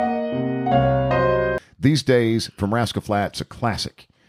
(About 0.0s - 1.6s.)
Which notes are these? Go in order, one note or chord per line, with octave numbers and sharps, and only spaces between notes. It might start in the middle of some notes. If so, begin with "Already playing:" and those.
Already playing: A#3 D#5 F#5
C3
F#5
C2 C#5 F5
F#3 C5 D#5